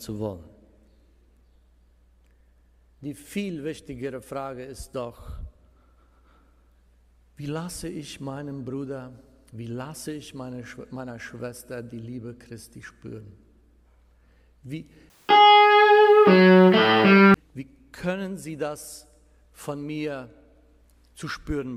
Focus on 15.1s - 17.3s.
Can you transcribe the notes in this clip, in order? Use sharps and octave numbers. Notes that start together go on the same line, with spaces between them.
G#4
F#3
A2 A3
G3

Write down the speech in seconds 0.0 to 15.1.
zu wollen? Die viel wichtigere Frage ist doch, wie lasse ich meinem Bruder wie lasse ich meine, meiner Schwester die Liebe Christi spüren? Wie,